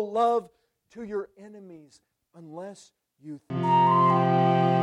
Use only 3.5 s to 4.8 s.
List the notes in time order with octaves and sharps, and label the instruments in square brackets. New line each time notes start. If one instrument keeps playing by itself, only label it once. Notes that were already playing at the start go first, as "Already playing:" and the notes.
Already playing: [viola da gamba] C3 F3
[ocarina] A#5
C6
G5